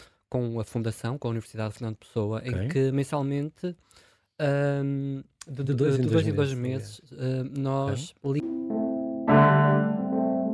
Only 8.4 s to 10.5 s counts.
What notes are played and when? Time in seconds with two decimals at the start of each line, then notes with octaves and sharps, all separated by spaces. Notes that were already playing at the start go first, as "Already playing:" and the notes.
Already playing: C4 E4
8.70 A3 C4
9.27 D3 G3 A3 B3 D4
9.47 G3
9.65 G3
9.84 A3
9.99 A3 C4
10.12 A3 C4
10.27 A3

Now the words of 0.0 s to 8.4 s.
com a Fundação, com a Universidade Fernando Pessoa, okay. em que mensalmente um, de, de, dois, de, em dois, em dois meses, uh, nós okay.